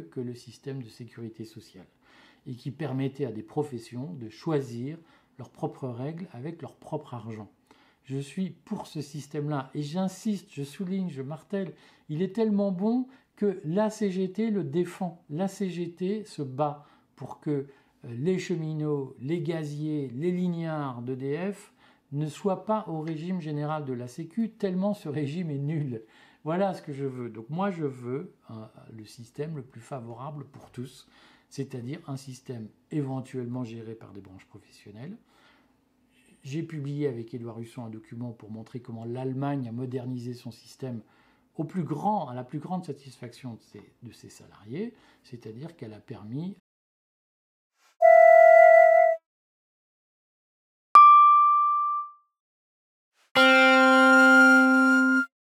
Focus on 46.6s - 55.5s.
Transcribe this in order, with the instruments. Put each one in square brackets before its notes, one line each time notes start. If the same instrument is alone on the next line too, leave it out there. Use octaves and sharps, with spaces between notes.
[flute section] E5 F5
[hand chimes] D6
[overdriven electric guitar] C4 [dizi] F6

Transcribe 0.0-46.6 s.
que le système de sécurité sociale, et qui permettait à des professions de choisir leurs propres règles avec leur propre argent. Je suis pour ce système-là, et j'insiste, je souligne, je martèle, il est tellement bon que la CGT le défend. La CGT se bat pour que euh, les cheminots, les gaziers, les lignards d'EDF ne soit pas au régime général de la Sécu, tellement ce régime est nul. Voilà ce que je veux. Donc moi, je veux le système le plus favorable pour tous, c'est-à-dire un système éventuellement géré par des branches professionnelles. J'ai publié avec Édouard Husson un document pour montrer comment l'Allemagne a modernisé son système au plus grand, à la plus grande satisfaction de ses, de ses salariés, c'est-à-dire qu'elle a permis